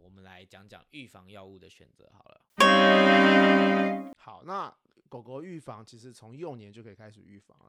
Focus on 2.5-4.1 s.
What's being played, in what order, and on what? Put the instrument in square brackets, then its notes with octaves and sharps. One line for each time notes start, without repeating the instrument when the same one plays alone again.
[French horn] G3 [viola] C4 D#4 [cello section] C#4 D#5 F5 [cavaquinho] C#5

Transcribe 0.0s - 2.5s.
我们来讲讲预防药物的选择好了。